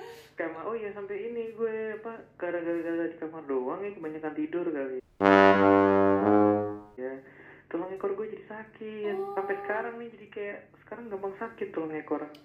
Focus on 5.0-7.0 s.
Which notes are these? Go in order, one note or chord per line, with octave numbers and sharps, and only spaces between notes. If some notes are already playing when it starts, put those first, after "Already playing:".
G2
G2
G#2